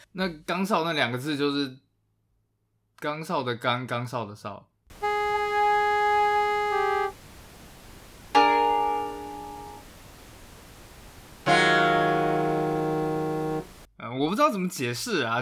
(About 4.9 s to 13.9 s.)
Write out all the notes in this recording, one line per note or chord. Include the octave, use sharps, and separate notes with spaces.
G#4
G#5
G4
D4 G#4 A#4
D#3 F#3 G#3 F4